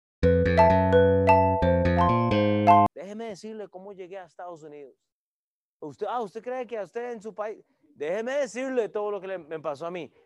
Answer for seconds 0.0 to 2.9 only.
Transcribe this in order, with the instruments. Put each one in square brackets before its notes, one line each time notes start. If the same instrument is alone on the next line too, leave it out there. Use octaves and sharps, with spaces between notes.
[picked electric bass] F2 [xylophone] B4
[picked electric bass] F2
[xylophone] E5 A5
[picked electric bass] F#2
[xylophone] B4
E5 A5
[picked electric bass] F2 [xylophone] C5
[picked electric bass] F2
[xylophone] F5 A5 C6
[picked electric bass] A#2
[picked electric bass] G#2 [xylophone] C5
[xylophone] F5 A5 C6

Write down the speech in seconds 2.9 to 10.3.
Déjeme decirle cómo llegué a Estados Unidos. Usted, ah, usted cree que a usted en su país. Déjeme decirle todo lo que le, me pasó a mí.